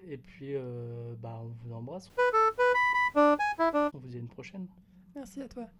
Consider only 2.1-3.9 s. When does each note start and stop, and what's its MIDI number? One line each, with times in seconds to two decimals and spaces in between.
2.18 2.29 71
2.33 2.48 69
2.59 2.72 71
2.74 2.94 83
2.94 3.07 83
3.16 3.34 62
3.39 3.52 80
3.59 3.69 64
3.74 3.87 62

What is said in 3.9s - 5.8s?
On vous dit à une prochaine. Merci à toi.